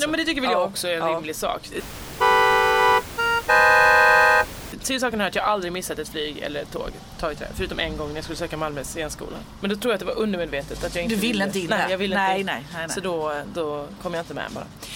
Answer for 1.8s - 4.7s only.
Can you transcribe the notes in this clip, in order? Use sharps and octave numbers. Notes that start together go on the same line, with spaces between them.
G4 A4 B4 B5
A#4 A#5
B4 C5 D#5 G#5 A5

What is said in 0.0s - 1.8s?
Ja men det tycker väl Ja. jag också är en Ja. rimlig sak.